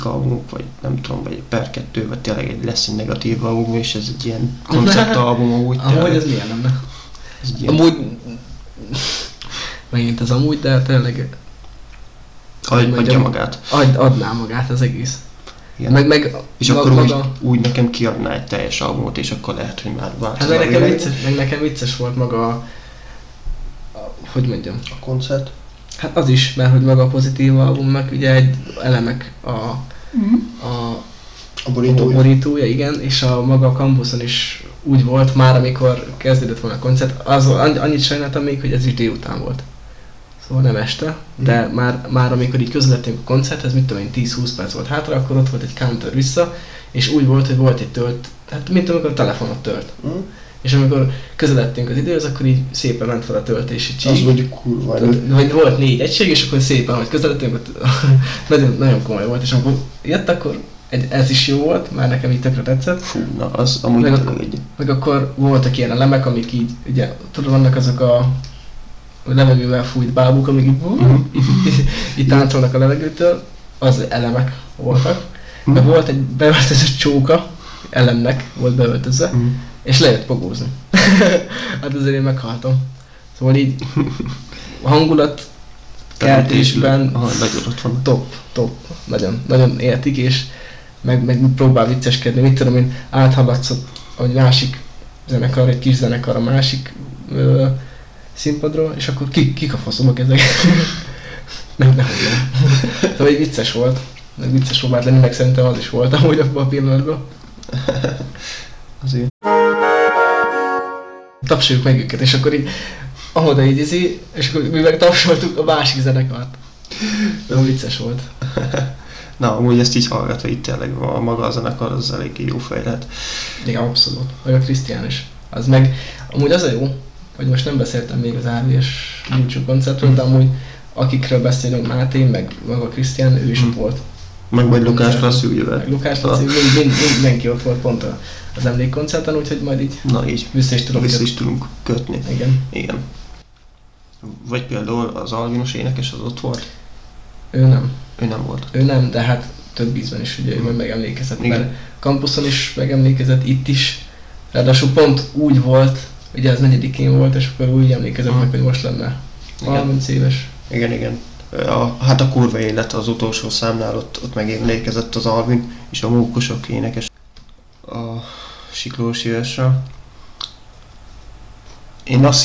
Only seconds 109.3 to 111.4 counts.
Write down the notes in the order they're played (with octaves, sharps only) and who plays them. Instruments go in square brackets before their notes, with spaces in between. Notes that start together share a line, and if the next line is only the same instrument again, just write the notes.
[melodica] G#3 D#4 G#4 [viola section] A#4
[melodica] D#4 G#4 C#5 F#5 [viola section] A#4
[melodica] D#4 F#4 C#5 F5
C#4 F#4 C#5